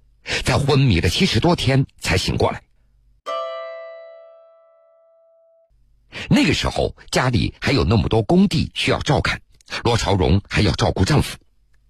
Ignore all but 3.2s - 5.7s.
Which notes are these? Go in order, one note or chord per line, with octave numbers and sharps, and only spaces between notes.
C5 D5 E5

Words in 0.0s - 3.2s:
在昏迷了七十多天才醒过来。